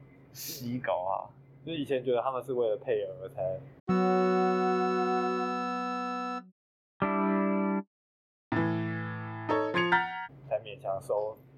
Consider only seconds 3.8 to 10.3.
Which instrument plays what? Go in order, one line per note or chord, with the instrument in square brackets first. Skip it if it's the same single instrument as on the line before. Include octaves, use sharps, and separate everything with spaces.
[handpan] F#3 [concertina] B3 E6 [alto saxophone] F#4
[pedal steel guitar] G3 D4 E4
[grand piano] A2 E3
D#4 A4 C#5
F3 C6 G#6 C#7 F7
F#5 A#5 F6 G6 A6 B6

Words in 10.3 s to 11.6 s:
才勉强收，